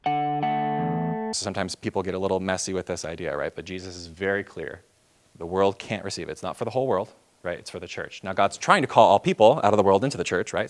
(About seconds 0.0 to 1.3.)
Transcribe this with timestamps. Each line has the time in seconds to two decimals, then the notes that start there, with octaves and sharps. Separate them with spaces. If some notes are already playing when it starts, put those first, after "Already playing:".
0.06 D3 F#5
0.43 A3 F#5
0.79 E2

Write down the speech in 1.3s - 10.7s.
So sometimes people get a little messy with this idea, right? But Jesus is very clear. The world can't receive it. It's not for the whole world, right? It's for the church. Now, God's trying to call all people out of the world into the church, right?